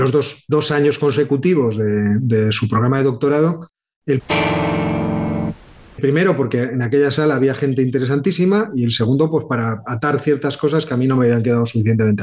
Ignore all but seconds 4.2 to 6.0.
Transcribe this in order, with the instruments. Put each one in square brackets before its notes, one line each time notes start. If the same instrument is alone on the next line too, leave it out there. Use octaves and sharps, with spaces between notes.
[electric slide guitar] F2 A2 D#3 A3 D4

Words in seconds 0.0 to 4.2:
los dos, dos años consecutivos de, su programa de doctorado. El